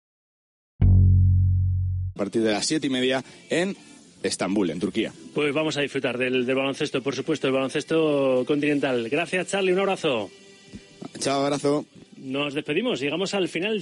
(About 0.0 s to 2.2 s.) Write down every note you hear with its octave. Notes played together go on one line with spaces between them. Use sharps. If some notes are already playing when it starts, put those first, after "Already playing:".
F#1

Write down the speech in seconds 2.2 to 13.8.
partir de las siete y media en Estambul, en Turquía. Pues vamos a disfrutar del, del baloncesto, por supuesto, el baloncesto continental. Gracias, Charlie, un abrazo. Chao, abrazo. Nos despedimos, llegamos al final.